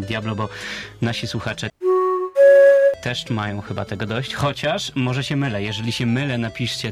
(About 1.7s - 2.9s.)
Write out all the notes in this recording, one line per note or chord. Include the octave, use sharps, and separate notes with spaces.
F#4
C#5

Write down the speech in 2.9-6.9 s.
też mają chyba tego dość, chociaż może się mylę, jeżeli się mylę napiszcie